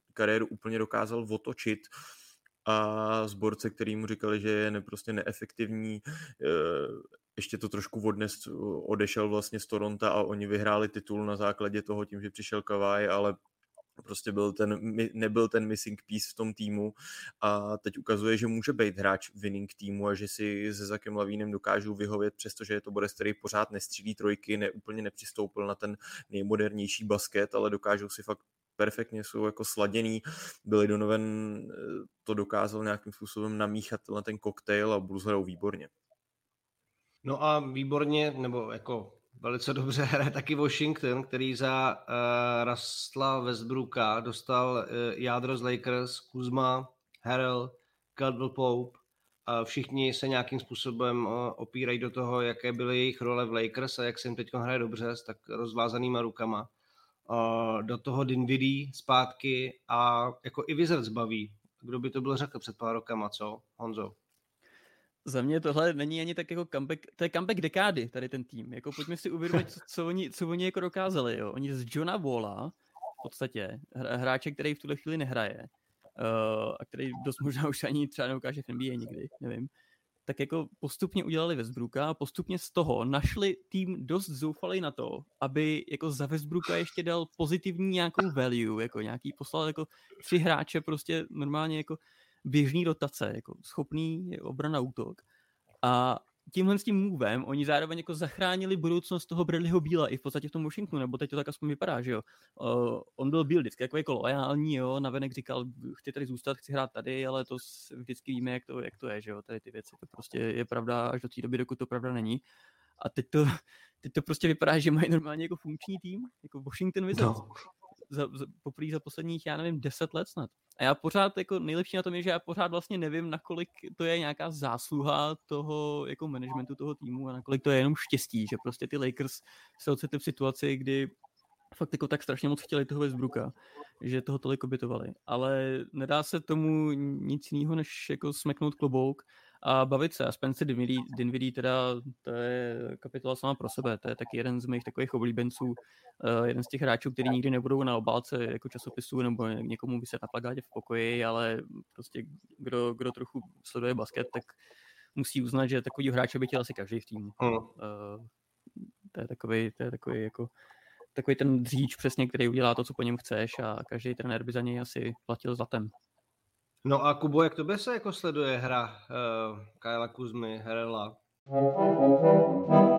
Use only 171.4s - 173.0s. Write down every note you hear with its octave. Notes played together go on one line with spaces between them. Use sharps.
C#3
E3 G3
C#3
E3 G3
F#2
D#3 G3 B3 E4